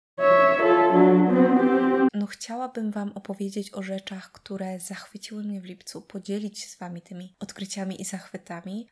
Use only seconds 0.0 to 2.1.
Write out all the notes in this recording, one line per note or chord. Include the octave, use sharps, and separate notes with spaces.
C#5 E5
F4 A4
F#3 D4
B3 C4
C4 G4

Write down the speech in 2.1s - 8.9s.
No chciałabym Wam opowiedzieć o rzeczach, które zachwyciły mnie w lipcu, podzielić się z Wami tymi odkryciami i zachwytami.